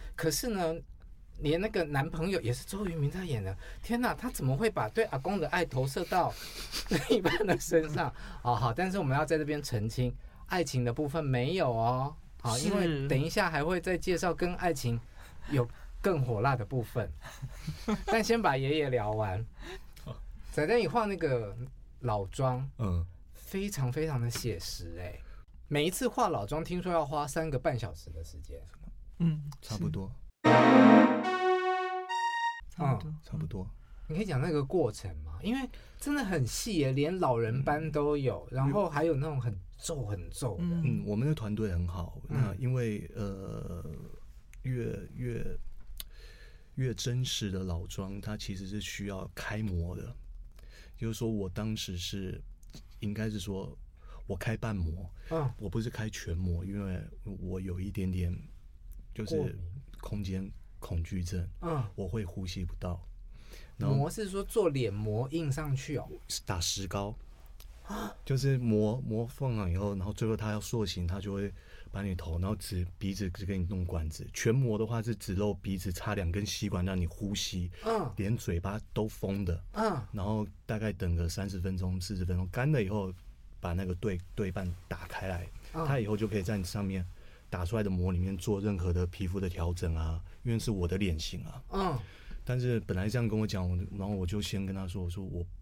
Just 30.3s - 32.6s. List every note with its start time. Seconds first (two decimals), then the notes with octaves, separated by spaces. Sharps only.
30.44 B2 A3 A#3 C4 D#4 A#6
31.23 F#4
32.09 A#5 A#6